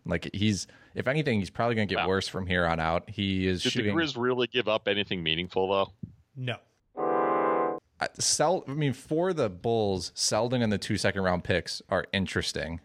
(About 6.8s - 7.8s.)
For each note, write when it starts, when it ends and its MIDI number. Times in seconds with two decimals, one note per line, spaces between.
6.98 7.76 50
6.98 7.76 52
6.98 7.76 56
6.98 7.76 59
6.98 7.76 67
6.98 7.76 72